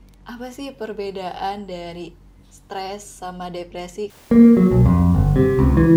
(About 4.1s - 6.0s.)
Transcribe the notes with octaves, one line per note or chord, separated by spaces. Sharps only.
A#3
F#3
B1
F2
G1
C3
C#2
E3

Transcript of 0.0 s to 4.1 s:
apa sih perbedaan dari stres sama depresi?